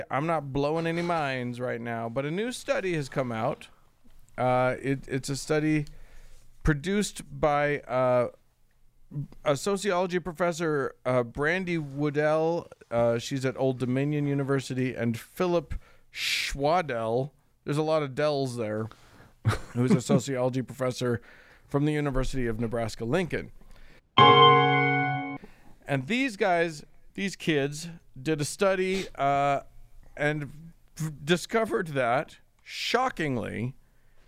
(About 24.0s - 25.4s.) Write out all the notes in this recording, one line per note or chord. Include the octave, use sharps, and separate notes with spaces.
C#3 C#4 G#4 A#4 C#5 F#5 C6